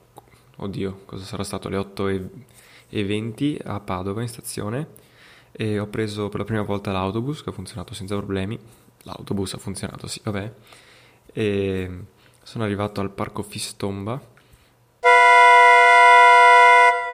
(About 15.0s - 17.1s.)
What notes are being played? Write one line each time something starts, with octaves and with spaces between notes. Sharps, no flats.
B4 F5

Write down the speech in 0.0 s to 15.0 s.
oddio, cosa sarà stato? Le 8 e e 20 a Padova in stazione e ho preso per la prima volta l'autobus che ha funzionato senza problemi. L'autobus ha funzionato, sì, vabbè. E sono arrivato al parco Fistomba